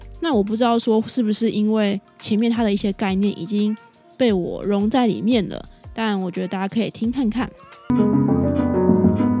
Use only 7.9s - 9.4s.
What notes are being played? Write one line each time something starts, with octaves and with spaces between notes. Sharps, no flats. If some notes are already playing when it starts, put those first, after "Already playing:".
Already playing: C#3 B3
G#3
C#3
F2
D4
B3
F#3
G#2
G#2
B3